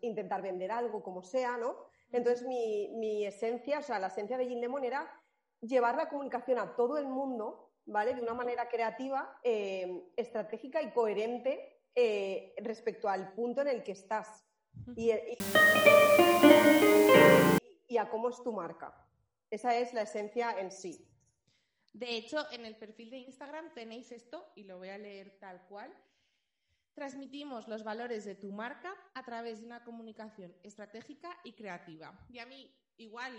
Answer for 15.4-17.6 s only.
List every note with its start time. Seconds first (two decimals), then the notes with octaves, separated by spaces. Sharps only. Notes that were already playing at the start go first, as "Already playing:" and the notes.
Already playing: G#2 G3
15.55 D#5
15.75 D#5
15.86 D5
16.19 F4
16.43 D4
16.50 D#4
16.82 G#4
17.09 C5
17.14 F2 D3 G3 A#4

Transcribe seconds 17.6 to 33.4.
y a cómo es tu marca. Esa es la esencia en sí. De hecho, en el perfil de Instagram tenéis esto y lo voy a leer tal cual. Transmitimos los valores de tu marca a través de una comunicación estratégica y creativa. Y a mí igual